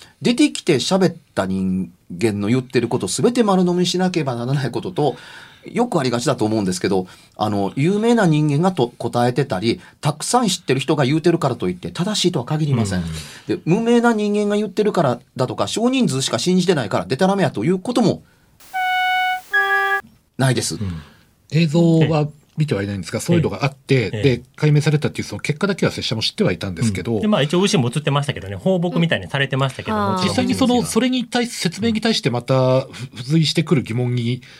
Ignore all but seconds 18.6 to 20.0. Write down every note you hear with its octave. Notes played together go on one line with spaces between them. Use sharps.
F#5
G4 G#6